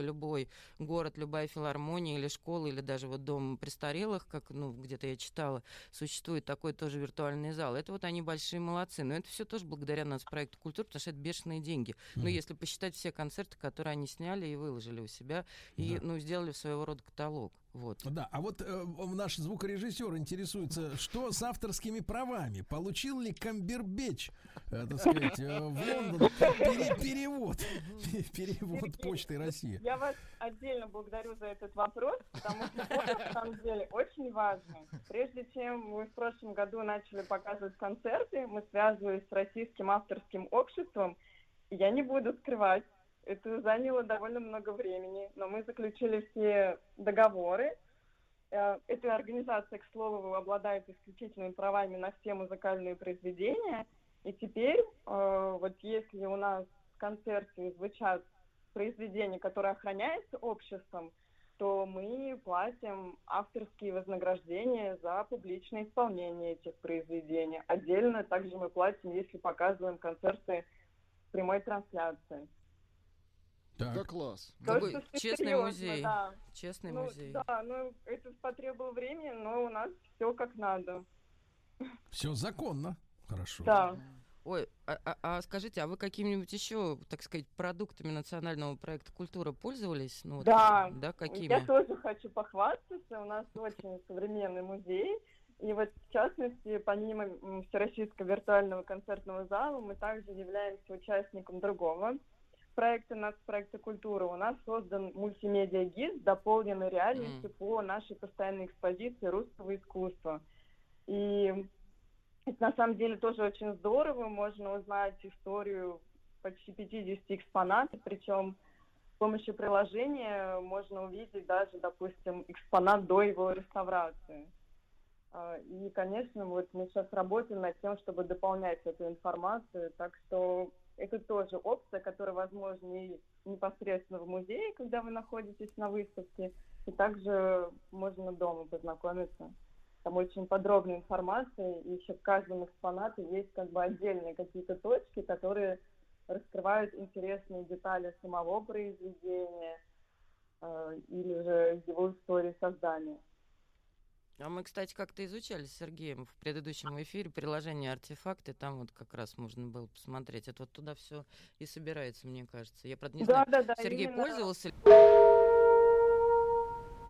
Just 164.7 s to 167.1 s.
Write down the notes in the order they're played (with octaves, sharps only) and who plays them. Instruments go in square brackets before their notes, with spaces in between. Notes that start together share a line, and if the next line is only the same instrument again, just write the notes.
[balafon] G#4 E5 [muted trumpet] A#4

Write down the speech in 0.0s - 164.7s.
любой город, любая филармония или школа, или даже вот дом престарелых, как, ну, где-то я читала, существует такой тоже виртуальный зал. Это вот они большие молодцы. Но это все тоже благодаря нас проекту культуры, потому что это бешеные деньги. Ну, если посчитать все концерты, которые они сняли и выложили у себя, и, Да. ну, сделали своего рода каталог. Вот. Да, а вот э, наш звукорежиссер интересуется, что с авторскими правами? Получил ли Камбербеч, э, так сказать, э, в Лондон пере- перевод, перевод почты России? Я вас отдельно благодарю за этот вопрос, потому что это на самом деле очень важно. Прежде чем мы в прошлом году начали показывать концерты, мы связывались с Российским авторским обществом, и я не буду скрывать, это заняло довольно много времени, но мы заключили все договоры, Э, Эта организация, к слову, обладает исключительными правами на все музыкальные произведения. И теперь, э, вот если у нас в концерте звучат произведения, которые охраняются обществом, то мы платим авторские вознаграждения за публичное исполнение этих произведений. Отдельно также мы платим, если показываем концерты в прямой трансляции. Да класс. То, Какой что честный серьезно, музей. да. Честный Ну, музей. Да, ну это потребовало времени, но у нас все как надо. Все законно. Хорошо. Да. Ой, а, а- а скажите, а вы какими-нибудь еще, так сказать, продуктами национального проекта «Культура» пользовались? Ну, вот, Да, Да, какими? я тоже хочу похвастаться. У нас очень современный музей. И вот, в частности, помимо Всероссийского виртуального концертного зала, мы также являемся участником другого проекта нацпроекта «Культура». У нас создан мультимедиа-гид, дополненный реальностью по нашей постоянной экспозиции русского искусства. И это на самом деле тоже очень здорово. Можно узнать историю почти 50 экспонатов, причем с помощью приложения можно увидеть даже, допустим, экспонат до его реставрации. А, И, конечно, вот мы сейчас работаем над тем, чтобы дополнять эту информацию, так что это тоже опция, которая возможна и непосредственно в музее, когда вы находитесь на выставке, и также можно дома познакомиться. Там очень подробная информация, и еще в каждом экспонате есть как бы отдельные какие-то точки, которые раскрывают интересные детали самого произведения э, или же его истории создания. А мы, кстати, как-то изучали с Сергеем в предыдущем эфире приложение «Артефакты», там вот как раз можно было посмотреть. Это вот туда все и собирается, мне кажется. Я, правда, не Да, знаю, да, да, Сергей именно. пользовался